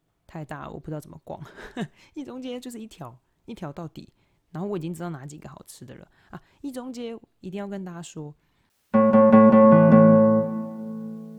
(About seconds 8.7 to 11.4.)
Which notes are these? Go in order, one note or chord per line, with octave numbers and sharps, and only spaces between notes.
A2
A2
A2
A2
E3
A2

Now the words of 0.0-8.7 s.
太大，我不知道怎么逛。一中街就是一条一条到底，然后我已经知道哪几个好吃的了啊。一中街一定要跟大家说，